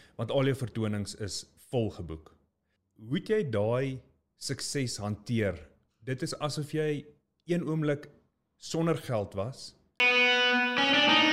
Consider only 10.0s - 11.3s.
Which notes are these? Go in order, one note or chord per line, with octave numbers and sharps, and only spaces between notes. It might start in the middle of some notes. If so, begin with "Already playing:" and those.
Already playing: B3
C#4
D4
D#4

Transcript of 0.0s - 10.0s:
want al jou vertonings is vol geboek. Hoe het jy daai sukses hanteer? Dit is asof jy een oomblik sonder geld was